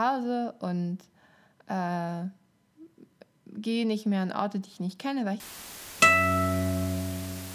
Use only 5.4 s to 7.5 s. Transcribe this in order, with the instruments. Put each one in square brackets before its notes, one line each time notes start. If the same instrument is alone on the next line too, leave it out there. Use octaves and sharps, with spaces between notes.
[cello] F#2 [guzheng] E5